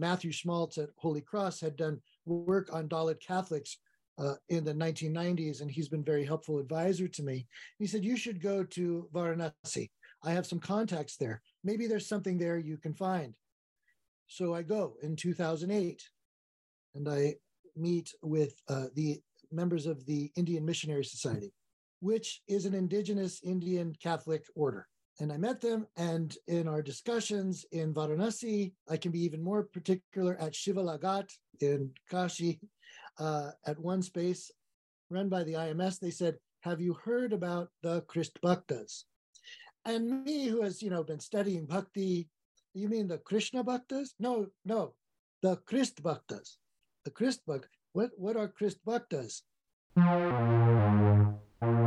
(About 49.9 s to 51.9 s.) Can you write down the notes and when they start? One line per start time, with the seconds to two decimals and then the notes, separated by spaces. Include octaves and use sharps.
49.96 F3
50.31 B2
50.38 A#2
50.79 G#2
51.62 A#2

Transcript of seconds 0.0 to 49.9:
Mathew Schmalz at Holy Cross had done work on Dalit Catholics uh, in the 1990s, and he's been very helpful advisor to me. He said, You should go to Varanasi. I have some contacts there. Maybe there's something there you can find. So I go in 2008 and I meet with uh, the members of the Indian Missionary Society, which is an indigenous Indian Catholic order. And I met them, and in our discussions in Varanasi, I can be even more particular at Shiva Lagat in Kashi, uh, at one space run by the IMS. They said, "Have you heard about the Christ Bhaktas?" And me, who has you know been studying bhakti, you mean the Krishna Bhaktas? No, no, the Christ Bhaktas. The Christ Bhaktas. What what are Christ Bhaktas?